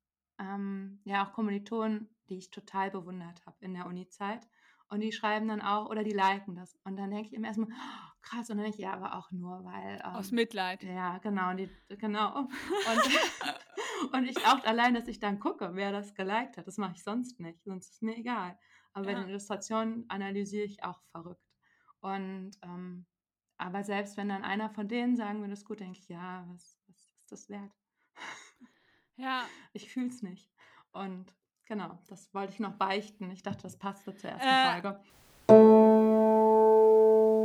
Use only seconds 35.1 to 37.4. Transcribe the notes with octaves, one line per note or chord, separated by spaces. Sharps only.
A3 E5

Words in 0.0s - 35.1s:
ähm, ja auch Kommilitonen, die ich total bewundert habe in der Uni-Zeit. Und die schreiben dann auch, oder die liken das. Und dann denke ich immer erstmal, oh, krass, und dann denke ich, ja, aber auch nur, weil. Ähm, Aus Mitleid. ja, genau, die, genau. Und, und ich auch allein, dass ich dann gucke, wer das geliked hat, das mache ich sonst nicht, sonst ist mir egal. Aber bei Ja. den Illustrationen analysiere ich auch verrückt. Und ähm, aber selbst wenn dann einer von denen sagen würde, das ist gut, denke ich, ja, was, was ist das wert? Ja, Ich fühle es nicht. Und genau, das wollte ich noch beichten. Ich dachte, das passte zur ersten Äh, Folge.